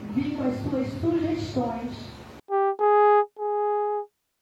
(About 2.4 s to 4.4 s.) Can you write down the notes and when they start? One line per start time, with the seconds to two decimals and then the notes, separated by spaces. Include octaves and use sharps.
2.50 G4
2.80 G#4
3.39 G#4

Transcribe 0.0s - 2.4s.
vir com as suas sugestões,